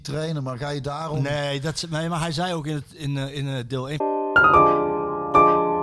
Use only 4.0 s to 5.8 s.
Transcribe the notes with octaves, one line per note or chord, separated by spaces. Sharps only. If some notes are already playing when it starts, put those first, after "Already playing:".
Already playing: D4 G4 C5 D#5
F6
D#6
F3 G#3 D4 D6
F3 G#3 D4 D6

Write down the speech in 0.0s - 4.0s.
trainer, maar ga je daarom. Nee, dat, nee, maar hij zei ook in, het, in, eh, in eh, deel 1